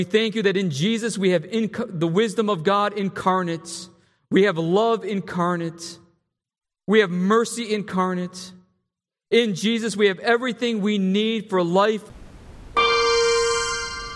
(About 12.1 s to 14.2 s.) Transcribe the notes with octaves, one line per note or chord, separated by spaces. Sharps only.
A#4 C6 D6 F6 G6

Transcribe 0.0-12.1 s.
thank you that in Jesus we have inc- the wisdom of God incarnate, we have love incarnate, we have mercy incarnate. In Jesus we have everything we need for life